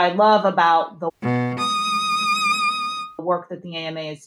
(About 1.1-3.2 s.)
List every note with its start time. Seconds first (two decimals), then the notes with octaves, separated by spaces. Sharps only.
1.20 B2
1.57 D#6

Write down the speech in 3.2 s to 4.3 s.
work that the AMA is